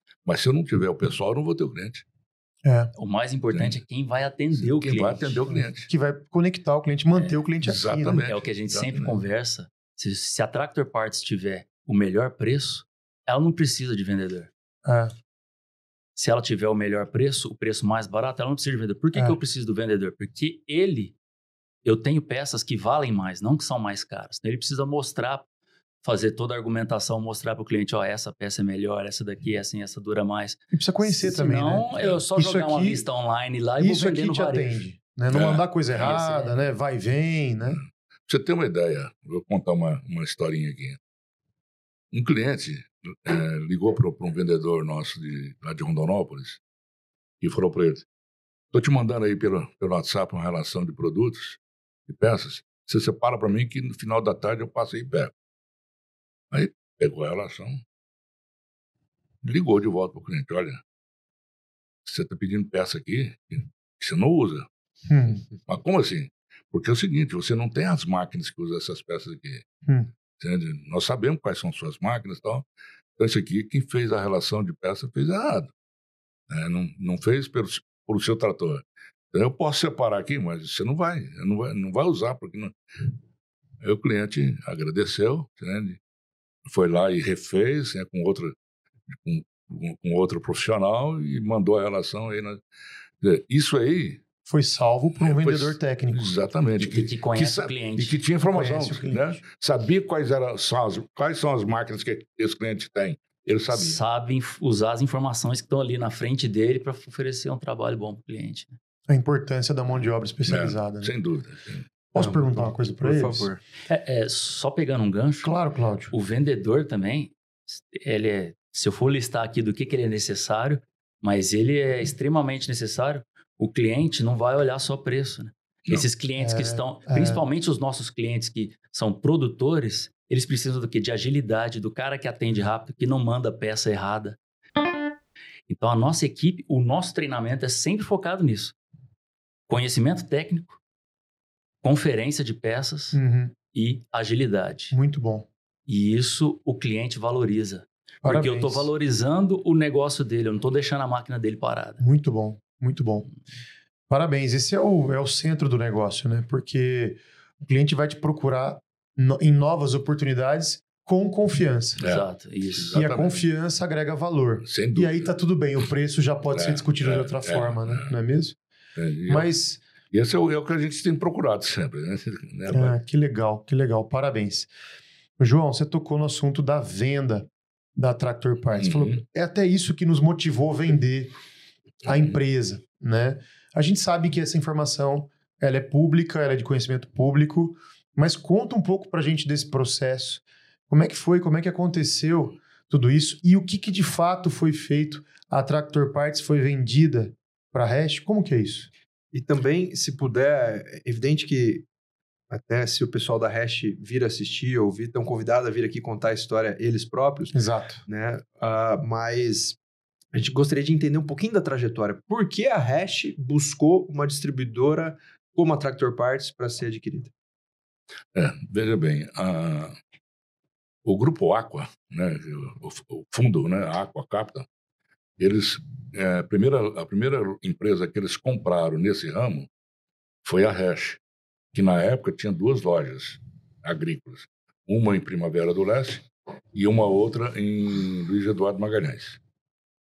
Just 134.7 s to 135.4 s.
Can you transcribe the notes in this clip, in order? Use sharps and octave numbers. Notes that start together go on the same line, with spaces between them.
D4
F4
D4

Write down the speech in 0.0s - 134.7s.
Mas se eu não tiver o pessoal, eu não vou ter o cliente. É. O mais importante é quem vai atender o Quem cliente. vai atender o cliente. Que vai conectar o cliente, manter o cliente aqui. né? Exatamente. É o que a gente Exatamente. sempre conversa. Se, se a Tractor Parts tiver o melhor preço, ela não precisa de vendedor. É. Se ela tiver o melhor preço, o preço mais barato, ela não precisa de vendedor. Por que, É. que eu preciso do vendedor? Porque ele, eu tenho peças que valem mais, não que são mais caras. Então ele precisa mostrar, fazer toda a argumentação, mostrar para o cliente, ó, essa peça é melhor, essa daqui é assim, essa dura mais. E precisa conhecer também, Senão, né? eu só Isso jogar uma aqui- lista online lá e vou Isso vender aqui no te varejo. atende. Né? Não É. mandar coisa Esse errada, é. né? Vai e vem, né? Pra você ter uma ideia, vou contar uma, uma historinha aqui. Um cliente eh, ligou para um vendedor nosso de, lá de Rondonópolis e falou para ele: Estou te mandando aí pelo, pelo WhatsApp uma relação de produtos e peças. Você separa para mim que no final da tarde eu passo aí e pego. Aí pegou a relação, ligou de volta para o cliente: Olha, você está pedindo peça aqui que você não usa. Hum. Mas como assim? Porque é o seguinte, você não tem as máquinas que usam essas peças aqui. Hum. Entende? Nós sabemos quais são suas máquinas e tal. Então, esse aqui, quem fez a relação de peça fez errado. É, não, não fez pelo, pelo seu trator. Eu posso separar aqui, mas você não vai, não vai, não vai usar, porque não... Aí o cliente agradeceu, entende? foi lá e refez né, com, outro, com, com outro profissional e mandou a relação aí. Na... Isso aí foi salvo por um foi- vendedor técnico. Exatamente. E que, que conhece sa- o cliente. E que tinha informação, né? Sabia quais, eram, são as, quais são as máquinas que esse cliente tem. Ele sabia. Sabe usar as informações que estão ali na frente dele para oferecer um trabalho bom para o cliente. né? A importância da mão de obra especializada. né? Sem dúvida. Posso Não, perguntar uma coisa para Por eles? favor. É, é, só pegando um gancho, Claro, Cláudio. o vendedor também, ele é, se eu for listar aqui do que, que ele é necessário, mas ele é extremamente necessário, o cliente não vai olhar só preço. Né? Esses clientes que É, estão, é. principalmente os nossos clientes que são produtores, eles precisam do quê? De agilidade, do cara que atende rápido, que não manda peça errada.